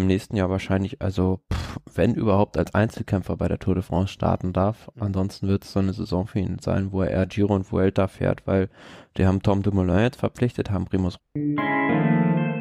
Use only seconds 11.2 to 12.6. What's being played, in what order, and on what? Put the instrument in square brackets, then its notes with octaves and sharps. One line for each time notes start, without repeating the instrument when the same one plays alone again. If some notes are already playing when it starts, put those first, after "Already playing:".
[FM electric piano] D3
[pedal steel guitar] G#3 C#4 E4 [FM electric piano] C6
[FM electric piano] D#3 A#3 [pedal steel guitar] F3 A3
[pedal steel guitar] C5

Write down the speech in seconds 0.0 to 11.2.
im nächsten Jahr wahrscheinlich, also pff, wenn überhaupt als Einzelkämpfer bei der Tour de France starten darf. Ansonsten wird es so eine Saison für ihn sein, wo er eher Giro und Vuelta fährt, weil die haben Tom Dumoulin jetzt verpflichtet, haben Primus